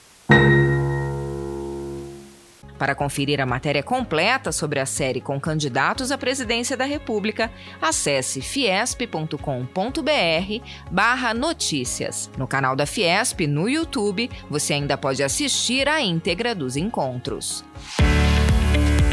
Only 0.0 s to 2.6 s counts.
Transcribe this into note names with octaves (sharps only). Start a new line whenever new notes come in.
C#2 A#6